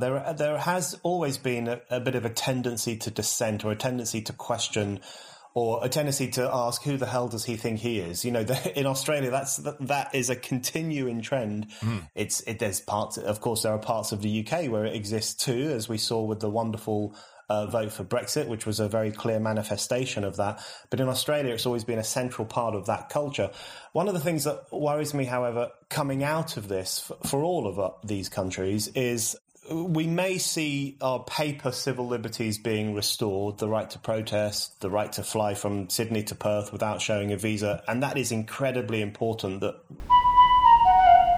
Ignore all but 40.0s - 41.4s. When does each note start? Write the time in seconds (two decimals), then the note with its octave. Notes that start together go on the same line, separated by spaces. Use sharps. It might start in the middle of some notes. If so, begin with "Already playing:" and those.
40.10 B5
40.37 B5
40.64 A#5
40.85 F#5
40.97 F#5
41.07 F5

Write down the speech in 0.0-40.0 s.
There, there has always been a, a bit of a tendency to dissent or a tendency to question or a tendency to ask who the hell does he think he is? You know, the, in Australia, that's that is a continuing trend. Mm. It's it, there's parts, of course, there are parts of the UK where it exists too, as we saw with the wonderful uh, vote for Brexit, which was a very clear manifestation of that. But in Australia, it's always been a central part of that culture. One of the things that worries me, however, coming out of this for, for all of uh, these countries is we may see our paper civil liberties being restored, the right to protest, the right to fly from Sydney to Perth without showing a visa. And that is incredibly important that